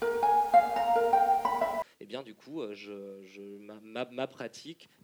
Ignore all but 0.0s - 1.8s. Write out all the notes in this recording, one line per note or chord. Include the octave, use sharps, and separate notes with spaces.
A#4
G#5
F5
A#5
A#4
G5
B5
E5